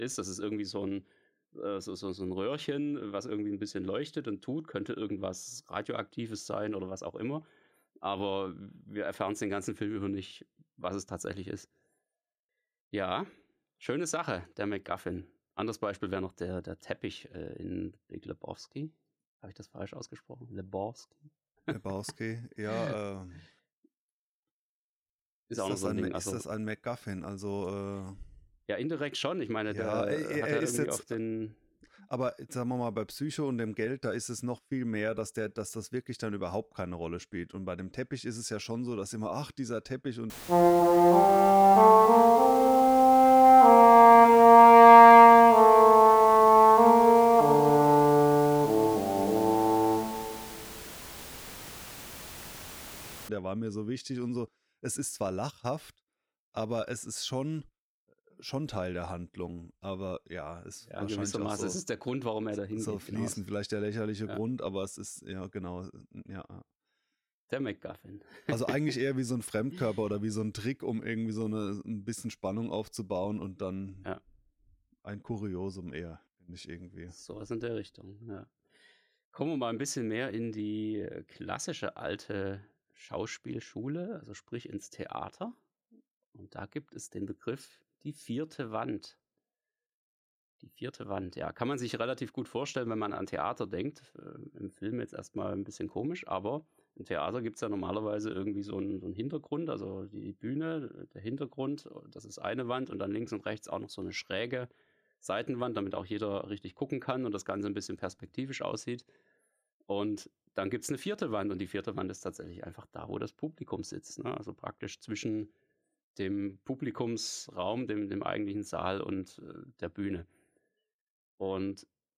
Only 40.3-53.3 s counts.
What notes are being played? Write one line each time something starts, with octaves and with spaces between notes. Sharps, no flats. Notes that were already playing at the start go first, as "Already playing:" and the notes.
F3
F3
G3
A3
A#3
C4
A#3
A#3
A3
A#3
D3
A2
G2
A2